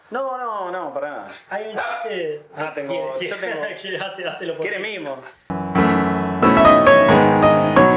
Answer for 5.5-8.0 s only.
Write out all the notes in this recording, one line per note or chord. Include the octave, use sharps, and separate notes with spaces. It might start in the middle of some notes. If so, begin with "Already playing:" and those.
Already playing: F#2 E3
F#2 E3 A3
B2 A3 C#4 E4 E6
E5 E6
D#5 D#6
C#5 C#6
G#2 D#3 G#3 B3
D#5 D#6
B2 F#3 C#5 C#6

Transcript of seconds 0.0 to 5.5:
No, no, no, para nada. Hay un chiste. Ah, tengo- ¿Quiere- yo tengo- quiere- hace, hace lo Quiere mimo.